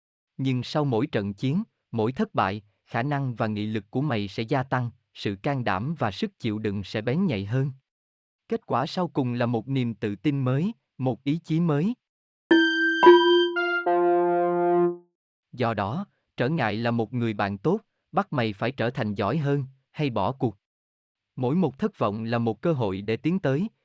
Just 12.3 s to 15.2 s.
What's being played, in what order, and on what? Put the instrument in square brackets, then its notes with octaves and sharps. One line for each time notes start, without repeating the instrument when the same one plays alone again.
[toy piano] E4 [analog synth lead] G6
[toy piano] F4 B5
[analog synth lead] F5
F3